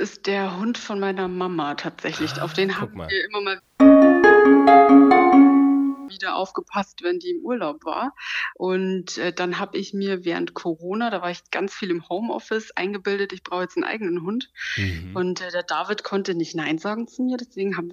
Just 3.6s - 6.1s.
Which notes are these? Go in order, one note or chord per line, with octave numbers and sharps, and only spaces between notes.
C#4 D#5
F4
G#4
C#4
G#4 F5
C#4
F4 F#5
C#4